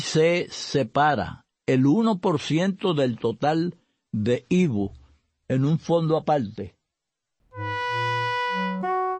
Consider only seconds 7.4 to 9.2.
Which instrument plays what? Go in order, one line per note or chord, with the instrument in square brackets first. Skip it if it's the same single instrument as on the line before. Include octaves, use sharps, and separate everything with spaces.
[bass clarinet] G#2 [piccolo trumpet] B4
[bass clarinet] A#2
F#3
F#4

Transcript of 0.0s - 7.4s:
se separa el 1% del total de IBU en un fondo aparte